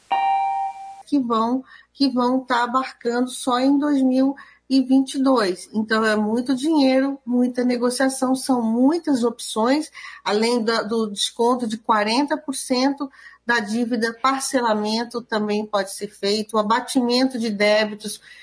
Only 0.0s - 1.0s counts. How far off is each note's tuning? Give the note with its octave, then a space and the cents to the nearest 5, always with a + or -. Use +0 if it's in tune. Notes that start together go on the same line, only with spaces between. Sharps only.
G5 +0 A#5 +0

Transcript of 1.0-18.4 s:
que vão que vão estar tá abarcando só em 2022. Então é muito dinheiro, muita negociação, são muitas opções, além da, do desconto de 40% da dívida, parcelamento também pode ser feito, abatimento de débitos